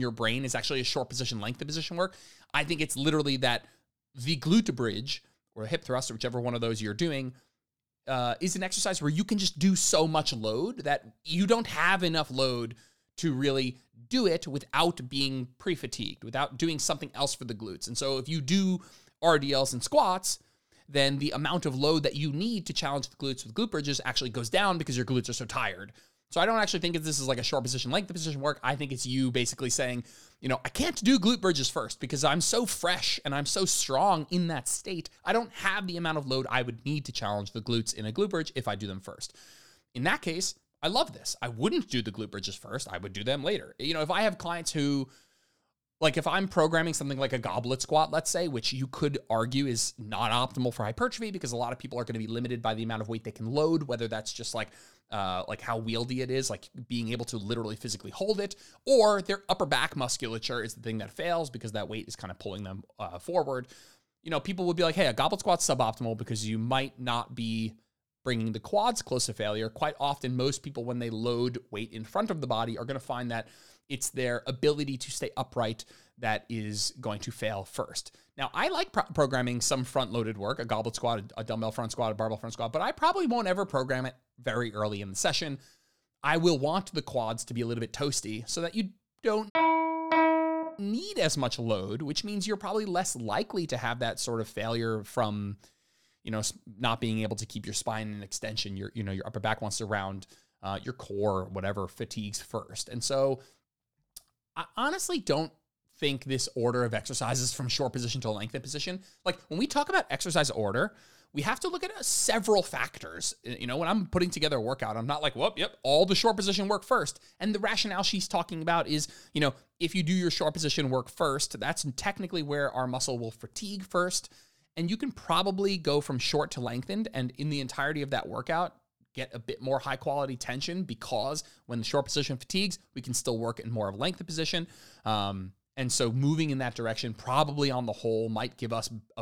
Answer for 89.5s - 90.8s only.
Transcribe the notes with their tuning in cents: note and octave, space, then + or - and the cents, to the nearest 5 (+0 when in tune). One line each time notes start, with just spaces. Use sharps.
E4 -35
E4 -45